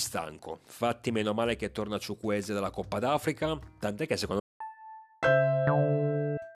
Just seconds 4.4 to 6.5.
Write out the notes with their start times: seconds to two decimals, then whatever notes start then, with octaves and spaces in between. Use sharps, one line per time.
4.60 A5
5.23 C#3 C5 E5 E6 G6
5.67 D3